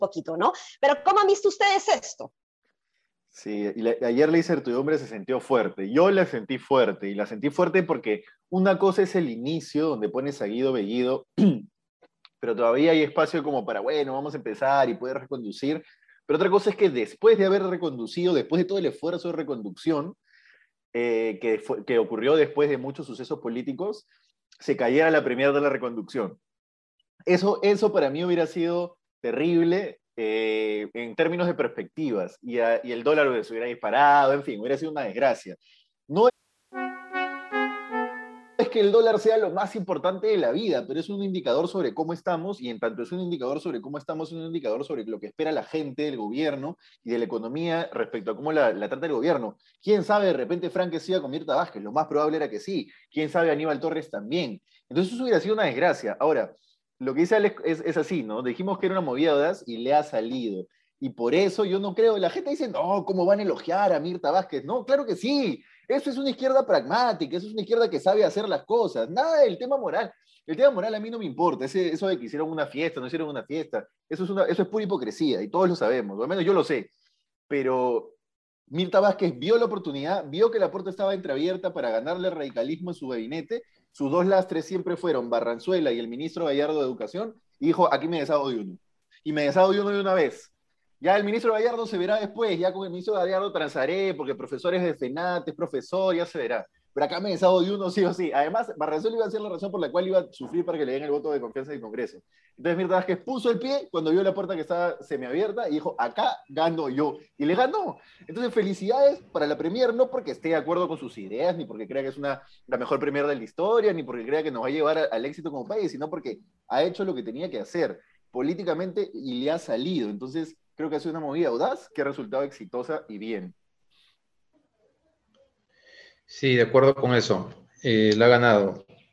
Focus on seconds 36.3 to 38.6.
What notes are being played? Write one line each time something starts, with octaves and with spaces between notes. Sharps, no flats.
C4 F#4
C#4 F#4
C4 G#4
B3 A4